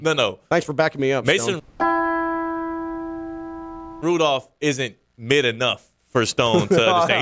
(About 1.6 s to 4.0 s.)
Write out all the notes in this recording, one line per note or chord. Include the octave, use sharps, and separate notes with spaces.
E4 G5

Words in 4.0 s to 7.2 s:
Rudolph isn't mid enough for Stone to understand.